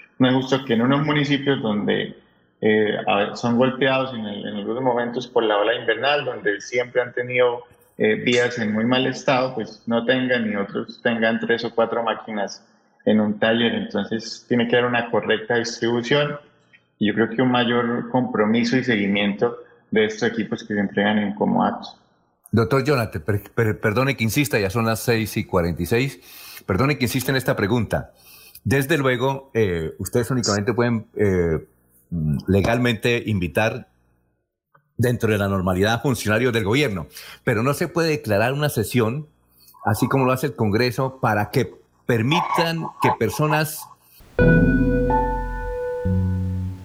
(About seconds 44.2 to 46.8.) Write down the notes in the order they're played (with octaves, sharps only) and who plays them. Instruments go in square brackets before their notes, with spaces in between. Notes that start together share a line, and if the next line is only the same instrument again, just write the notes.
[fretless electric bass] F1 B3 [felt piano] B2 E3 A4 [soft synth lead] B4
[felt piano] F#2 C3
A5
[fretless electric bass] F#2